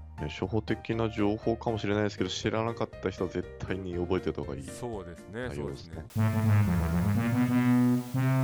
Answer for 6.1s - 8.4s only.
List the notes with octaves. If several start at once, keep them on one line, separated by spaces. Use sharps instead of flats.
A2
A2
A2
G#2
F2
E2
F2
G#2
A#2
B2
B2
C3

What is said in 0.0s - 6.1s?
初歩的な情報かもしれないですけど、知らなかった人は絶対に覚えておいた方がいい。そうですね、内そうですねね。